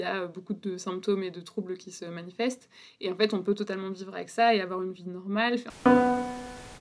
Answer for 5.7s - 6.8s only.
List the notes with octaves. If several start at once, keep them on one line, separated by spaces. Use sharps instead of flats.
B3